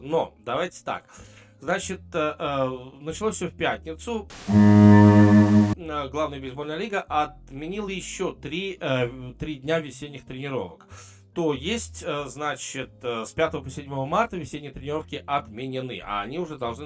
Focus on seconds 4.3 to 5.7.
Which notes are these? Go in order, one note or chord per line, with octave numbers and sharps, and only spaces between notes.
G#2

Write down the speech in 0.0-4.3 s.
Но давайте так. Э, началось все в пятницу.